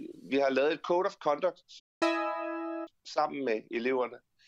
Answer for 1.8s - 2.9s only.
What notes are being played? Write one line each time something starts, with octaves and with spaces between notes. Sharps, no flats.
E4 D#5 G#5 E6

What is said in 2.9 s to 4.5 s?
sammen med eleverne,